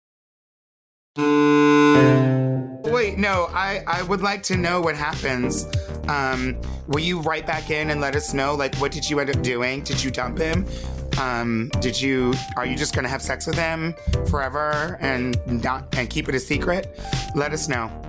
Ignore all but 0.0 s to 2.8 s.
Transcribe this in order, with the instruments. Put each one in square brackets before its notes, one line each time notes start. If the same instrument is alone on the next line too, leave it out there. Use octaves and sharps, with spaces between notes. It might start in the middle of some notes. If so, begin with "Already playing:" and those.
[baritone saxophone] D3
[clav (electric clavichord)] C3